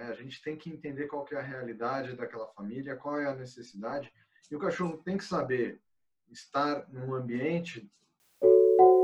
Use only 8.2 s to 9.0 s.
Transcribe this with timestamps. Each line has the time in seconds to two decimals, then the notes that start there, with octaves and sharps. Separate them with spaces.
8.42 F#4 A4 C#5
8.79 F#4 C5 F#5